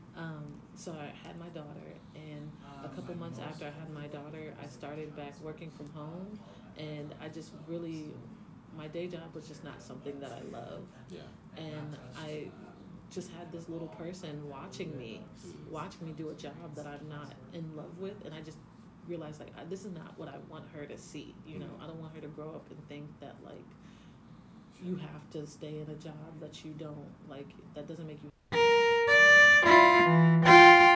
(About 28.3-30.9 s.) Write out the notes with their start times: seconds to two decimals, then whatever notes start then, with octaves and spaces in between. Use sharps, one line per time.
28.53 A#4
29.08 D5
29.65 E4 F4
30.03 E3
30.45 F4 G5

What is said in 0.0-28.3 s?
Um, so I had my daughter, and a couple months after I had my daughter, I started back working from home, and I just really, my day job was just not something that I love. Yeah. and I just had this little person watching me, watching me do a job that I'm not in love with, and I just realized like I, this is not what I want her to see. You know, I don't want her to grow up and think that like you have to stay in a job that you don't like that doesn't make you